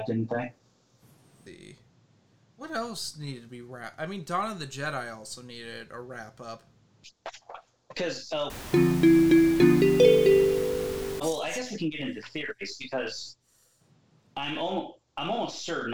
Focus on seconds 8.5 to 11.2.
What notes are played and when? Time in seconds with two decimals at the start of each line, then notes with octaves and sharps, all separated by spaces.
8.73 D3 F3 C4 F4
9.03 E4
9.31 E4
9.60 D3 F3 B3 D4 F4
9.82 G4
10.00 B4
10.05 A4
10.26 G4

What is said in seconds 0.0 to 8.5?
didn't they? The what else needed to be wrapped? I mean, Dawn of the Jedi also needed a wrap up. Because uh,